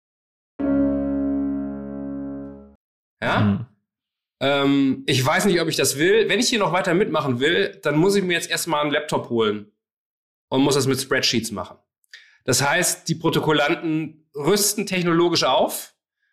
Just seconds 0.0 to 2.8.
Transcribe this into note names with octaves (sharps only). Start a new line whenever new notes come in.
C#2 C#4